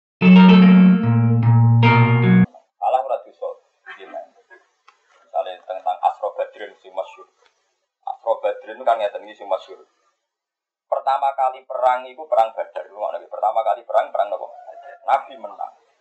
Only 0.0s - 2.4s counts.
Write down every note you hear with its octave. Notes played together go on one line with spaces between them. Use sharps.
F#3 A4
A#4
A3 A4
A#3
A#2
A#2
B2 A#3 A#4
F#3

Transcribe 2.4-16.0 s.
Salah ora dosa. Misalnya tentang Asro Badrin si masyur. Asro Badrin kan ngeten iki sing masyur. Pertama kali perang itu perang Badar. Pertama kali perang perang apa? Nabi menang.